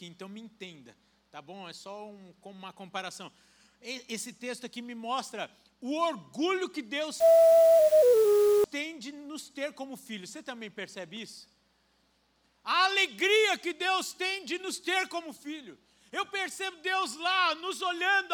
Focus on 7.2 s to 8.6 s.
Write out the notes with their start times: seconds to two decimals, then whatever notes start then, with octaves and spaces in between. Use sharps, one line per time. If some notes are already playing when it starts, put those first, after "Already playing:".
Already playing: E5
7.79 D#5
7.91 D#5
8.02 B4
8.14 A4
8.25 G#4